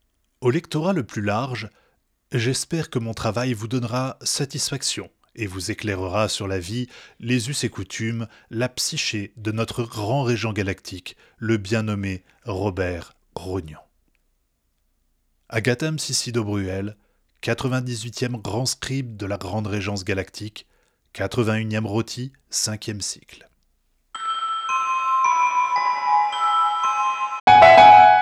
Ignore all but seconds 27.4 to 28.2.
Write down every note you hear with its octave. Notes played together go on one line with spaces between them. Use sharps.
F#5 G#5
E5 F#5
F#5 G#5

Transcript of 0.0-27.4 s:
Au lectorat le plus large, j'espère que mon travail vous donnera satisfaction et vous éclairera sur la vie, les us et coutumes, la psyché de notre grand régent galactique, le bien nommé Robert Grognon. Agatham Sissido Bruel, 98e grand scribe de la Grande Régence galactique, 81e rôti, 5e cycle.